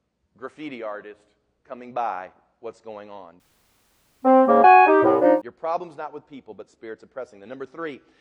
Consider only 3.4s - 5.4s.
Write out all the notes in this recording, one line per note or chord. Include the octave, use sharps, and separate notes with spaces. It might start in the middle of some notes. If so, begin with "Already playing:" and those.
C4
G#2 C#3 A#3
F#4 F#5 G#5
D#4 G4
C2 A2
F3 D4 D#4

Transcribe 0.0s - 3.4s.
graffiti artist coming by what's going on.